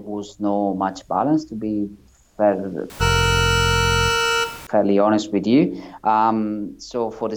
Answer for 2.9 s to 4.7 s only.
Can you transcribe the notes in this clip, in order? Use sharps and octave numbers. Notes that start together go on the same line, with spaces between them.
F1 A#4 E6 F#6